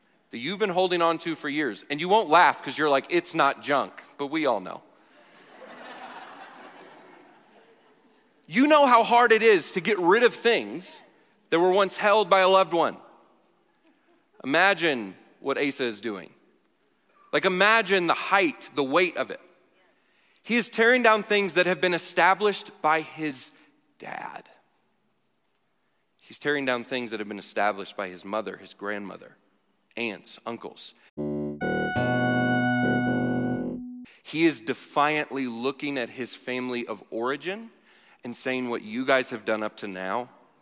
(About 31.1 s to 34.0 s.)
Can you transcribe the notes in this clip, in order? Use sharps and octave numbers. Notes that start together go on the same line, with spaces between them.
D2
D#1 F#5
F1 B2
D#1
F1